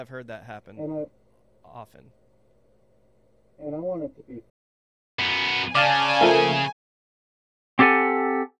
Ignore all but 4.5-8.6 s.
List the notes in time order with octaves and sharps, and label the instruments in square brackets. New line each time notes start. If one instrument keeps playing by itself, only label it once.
[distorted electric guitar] F#2 B3
[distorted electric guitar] C#3 [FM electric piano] D5 F5 A5 [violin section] G#5
[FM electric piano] F3 A3 A#3
[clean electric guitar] C4 G4 A4 F#5 G#5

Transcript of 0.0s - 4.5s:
I've heard that happen And I often. And I want it to be